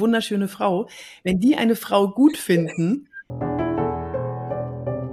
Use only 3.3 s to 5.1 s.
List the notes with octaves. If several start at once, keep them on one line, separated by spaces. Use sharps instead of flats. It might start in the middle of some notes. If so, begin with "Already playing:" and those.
Already playing: E1
E2 D4
E4
E2 A4
E1 C5
E1 D5
C3 D5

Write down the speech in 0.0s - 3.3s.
wunderschöne Frau, wenn die eine Frau gut finden,